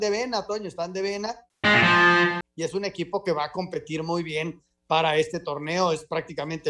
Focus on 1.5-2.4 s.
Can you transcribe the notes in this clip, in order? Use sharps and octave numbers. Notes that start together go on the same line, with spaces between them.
G#3
A#2
F3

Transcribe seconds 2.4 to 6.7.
y es un equipo que va a competir muy bien para este torneo, es prácticamente